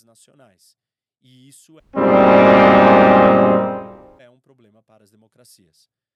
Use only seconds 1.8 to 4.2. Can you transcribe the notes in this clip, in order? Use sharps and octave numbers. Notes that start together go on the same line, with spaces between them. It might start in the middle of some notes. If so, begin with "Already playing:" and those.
F#2 A#2 G3 G#3 C4 D#4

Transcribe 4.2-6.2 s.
é um problema para as democracias.